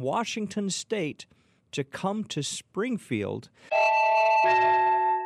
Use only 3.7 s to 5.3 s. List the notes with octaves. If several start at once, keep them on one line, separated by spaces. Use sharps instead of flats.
D#5 E5 G5 A5 E7
F#4 G#6 A#6